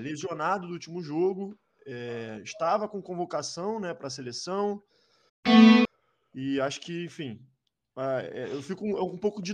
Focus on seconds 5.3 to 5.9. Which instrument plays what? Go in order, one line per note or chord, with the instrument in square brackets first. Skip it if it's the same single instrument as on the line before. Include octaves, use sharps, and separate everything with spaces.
[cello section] A3 [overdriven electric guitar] B3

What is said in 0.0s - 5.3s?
lesionado do último jogo, é, estava com convocação né, para a seleção,